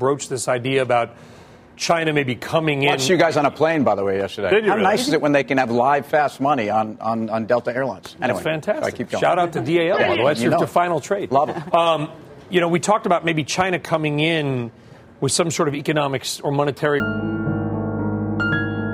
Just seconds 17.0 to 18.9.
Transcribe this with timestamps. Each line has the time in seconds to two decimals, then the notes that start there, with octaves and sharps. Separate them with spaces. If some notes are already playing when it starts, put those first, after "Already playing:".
Already playing: G#1 G#2 A3 F6
17.20 E3
17.46 G#1
17.73 A3
17.99 G#2
18.26 E3
18.40 F6
18.51 G#1 G#6
18.78 A3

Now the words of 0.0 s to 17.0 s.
broached this idea about. China maybe coming in. Watched you guys on a plane, by the way, yesterday. Did you How really? nice is it when they can have live fast money on, on, on Delta Airlines? Anyway, That's fantastic. I keep going. Shout out to DAL, by the way. That's your final trade. Love it. Um, you know, we talked about maybe China coming in with some sort of economic or monetary